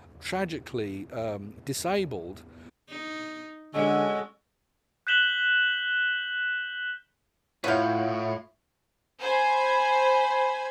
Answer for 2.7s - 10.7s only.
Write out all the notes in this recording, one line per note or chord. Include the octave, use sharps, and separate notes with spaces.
D#4
D3 G#3 C#4 F#4 A4 D#5
F#6 G6 B6 E7 F#7 G7
A2 E4 F4 B4 C#5 F5 F#5 G6
C5 G#5 B5